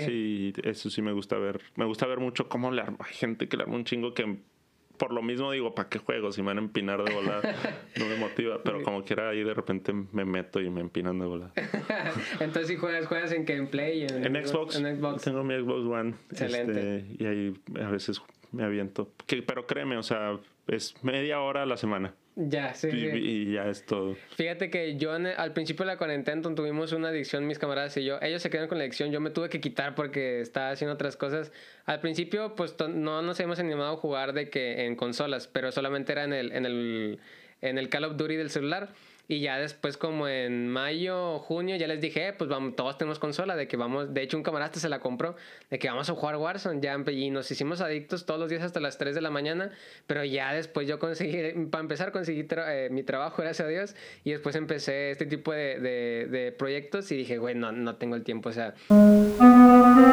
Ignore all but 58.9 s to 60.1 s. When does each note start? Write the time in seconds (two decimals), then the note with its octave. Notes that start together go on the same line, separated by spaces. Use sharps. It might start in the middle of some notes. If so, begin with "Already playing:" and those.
Already playing: G#3
59.40 B3
59.54 B3
59.68 B3
59.82 B3
59.96 C4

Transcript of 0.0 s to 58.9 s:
Sí. eso sí me gusta ver. Me gusta ver mucho cómo le arma. Hay gente que le arma un chingo que por lo mismo digo, ¿para qué juego? Si me van a empinar de volada, no me motiva. Pero como quiera, ahí de repente me meto y me empinan de volada. Entonces, si juegas, juegas en gameplay. En, En Xbox, En Xbox. tengo mi Xbox One. Excelente. este, y ahí a veces me aviento. Que, pero créeme, o sea, es media hora a la semana. Ya, sí, y, sí. y ya es todo. Fíjate que yo en- al principio de la cuarentena tuvimos una adicción, mis camaradas y yo. Ellos se quedaron con la adicción, yo me tuve que quitar porque estaba haciendo otras cosas. Al principio, pues no nos habíamos animado a jugar de que en consolas, pero solamente era en el, en el, en el Call of Duty del celular. Y ya después, como en mayo o junio, ya les dije, eh, pues vamos, todos tenemos consola, de que vamos, de hecho un camarada se la compró, de que vamos a jugar Warzone, ya, y nos hicimos adictos todos los días hasta las 3 de la mañana, pero ya después yo conseguí, para empezar conseguí tra- eh, mi trabajo, gracias a Dios, y después empecé este tipo de, de, de proyectos y dije, güey, no, no tengo el tiempo, o sea,